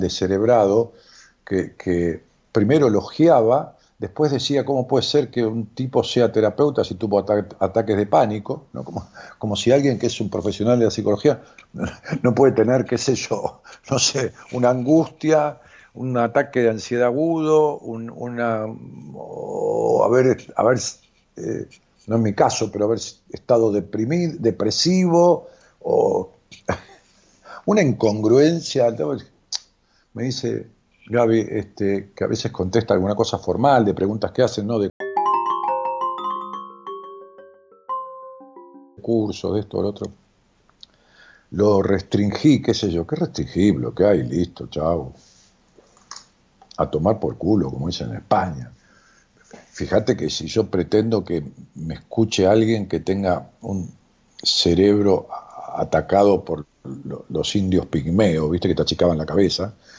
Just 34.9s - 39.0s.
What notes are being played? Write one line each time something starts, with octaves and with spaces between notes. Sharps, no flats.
G4 D#5
F4 G#5
C6
F4 A#5
C6
F4 C#6
G#5
C5 A#5
C5 A#5
F4 C6
F4 D#6
C6
C#6
F4
D#6
A#4 C#6
A#4
G4 C#6
C#5 C#6
C#5
C#5
C#5
A#4
C5 C6
C5
C5
C#4
F4
C#4